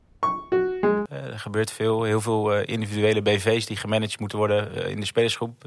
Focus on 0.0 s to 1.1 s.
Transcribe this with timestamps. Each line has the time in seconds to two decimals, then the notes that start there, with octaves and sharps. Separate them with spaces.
0.23 C#6
0.52 F#4
0.83 G#3